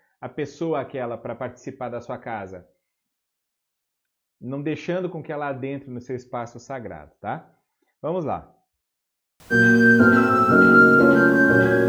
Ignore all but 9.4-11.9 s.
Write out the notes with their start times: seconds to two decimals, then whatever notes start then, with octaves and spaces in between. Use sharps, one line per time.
9.50 A#2 F#3 A#3 G6
9.74 G6
9.99 A2 F#3 A3 C4 F6
10.12 F6
10.16 E6
10.33 E6
10.49 C#3 F#3 A#3 D#4 F6
10.74 F6
10.98 A3 C#4 F4 F6
11.15 G6
11.32 G6
11.48 A#2 F#3 A#3 C#4 G6
11.65 G#6